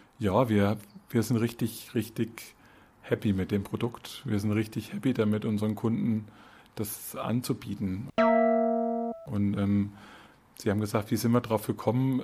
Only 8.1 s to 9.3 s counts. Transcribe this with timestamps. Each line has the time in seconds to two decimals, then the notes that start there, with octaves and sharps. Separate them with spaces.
8.18 A#3 E5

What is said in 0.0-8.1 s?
ja, wir, wir sind richtig, richtig happy mit dem Produkt. Wir sind richtig happy damit, unseren Kunden das anzubieten.